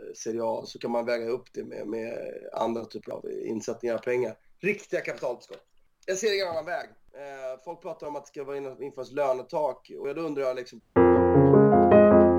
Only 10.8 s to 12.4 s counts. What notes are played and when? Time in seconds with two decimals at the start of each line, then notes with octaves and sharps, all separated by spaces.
10.96 F2 A#4
11.16 F2
11.34 C#3
11.53 G#3
11.72 F2 F5
11.91 G#3 D#5
12.10 F2 D#5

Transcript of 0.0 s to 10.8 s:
Serie A så kan man väga upp det med, med andra typer av insättningar av pengar. Riktiga kapitaltillskott. Jag ser ingen annan väg. Eh, folk pratar om att det ska vara införas lönetak och då undrar jag liksom